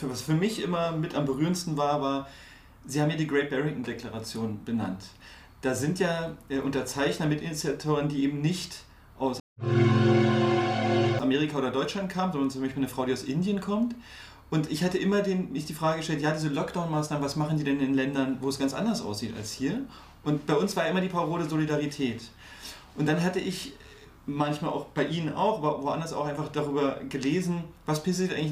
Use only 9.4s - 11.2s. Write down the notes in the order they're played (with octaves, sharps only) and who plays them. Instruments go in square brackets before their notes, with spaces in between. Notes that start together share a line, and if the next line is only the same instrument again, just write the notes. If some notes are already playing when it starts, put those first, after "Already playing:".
[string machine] A2 C3 F4 C5 C#5 F#5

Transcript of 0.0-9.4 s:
für, was für mich immer mit am berührendsten war, war, Sie haben ja die Great Barrington Deklaration benannt. Da sind ja äh, Unterzeichner, Mitinitiatoren, die eben nicht aus